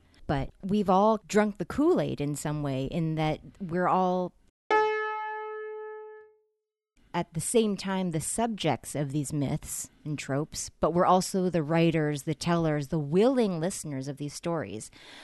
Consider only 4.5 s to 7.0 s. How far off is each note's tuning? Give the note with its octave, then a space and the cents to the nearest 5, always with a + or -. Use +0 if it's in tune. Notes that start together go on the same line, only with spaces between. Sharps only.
A4 -40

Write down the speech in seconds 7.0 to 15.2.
at the same time the subjects of these myths and tropes, but we're also the writers, the tellers, the willing listeners of these stories.